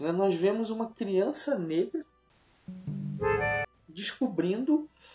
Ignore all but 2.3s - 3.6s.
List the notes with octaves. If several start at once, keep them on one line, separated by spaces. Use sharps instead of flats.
F#3
D3 F3 G3
A#1 D#2 A2 G#4 A4 C5
D5 F#5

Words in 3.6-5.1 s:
descobrindo